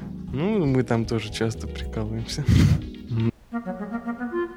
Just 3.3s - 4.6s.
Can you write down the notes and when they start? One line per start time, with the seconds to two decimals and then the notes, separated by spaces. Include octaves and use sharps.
3.51 A#3
3.65 F#3
3.78 G#3
3.90 A#3
4.04 A#3
4.18 B3
4.31 F4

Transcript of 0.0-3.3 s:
Ну, мы там тоже часто прикалываемся.